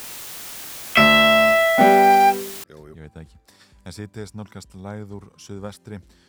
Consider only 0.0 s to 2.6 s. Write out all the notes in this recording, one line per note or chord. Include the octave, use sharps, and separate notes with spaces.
D2 E5
G3 B3 G5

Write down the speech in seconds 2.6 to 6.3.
Jú, jú. ég veit ekki. En sýtiðist nálgast læður suðvestri